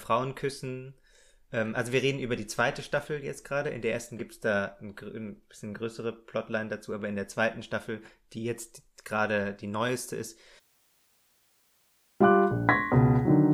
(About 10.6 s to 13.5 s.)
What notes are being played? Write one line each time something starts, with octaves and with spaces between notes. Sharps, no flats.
G3 F4 F5 D6 F#6
A#1
C6 C#6 G#6 A#6 B6
C#2 B2
D3 D#3 F#3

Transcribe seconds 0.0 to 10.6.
Frauen küssen. Ähm, also wir reden über die zweite Staffel jetzt gerade. In der ersten gibt's da ein, ein bisschen größere Plotline dazu, aber in der zweiten Staffel, die jetzt gerade die neueste ist,